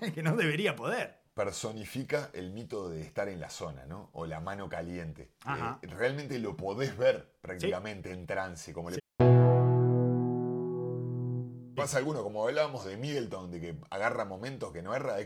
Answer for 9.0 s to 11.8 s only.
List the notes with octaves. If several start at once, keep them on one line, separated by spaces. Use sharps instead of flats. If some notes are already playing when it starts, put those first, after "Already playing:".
B2 E3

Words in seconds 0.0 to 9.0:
que no debería poder. Personifica el mito de estar en la zona, ¿no? O la mano caliente. Eh, realmente lo podés ver prácticamente en trance, como le Sí.